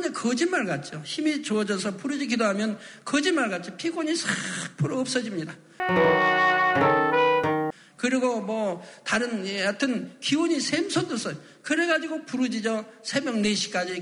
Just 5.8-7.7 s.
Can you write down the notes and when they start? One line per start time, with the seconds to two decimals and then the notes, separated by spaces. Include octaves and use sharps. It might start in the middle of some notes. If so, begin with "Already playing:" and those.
Already playing: F#4
5.89 F#3
5.96 E3
6.04 D#3
6.75 C#3
6.81 D#3 A4
7.12 B4
7.43 D#3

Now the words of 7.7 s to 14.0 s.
그리고 뭐 다른 하여튼 기운이 샘솟듯어요. 그래가지고 부르짖어 새벽 4시까지